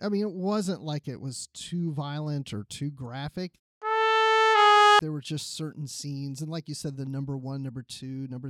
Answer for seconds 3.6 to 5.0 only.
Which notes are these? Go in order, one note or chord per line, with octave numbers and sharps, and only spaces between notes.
A4
G#4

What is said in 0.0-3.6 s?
I mean, it wasn't like it was too violent or too graphic.